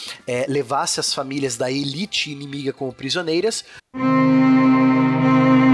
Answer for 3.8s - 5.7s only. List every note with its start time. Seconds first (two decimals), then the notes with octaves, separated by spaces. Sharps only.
3.97 C3 D#3 C4
5.20 C4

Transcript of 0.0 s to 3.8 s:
é, levasse as famílias da elite inimiga como prisioneiras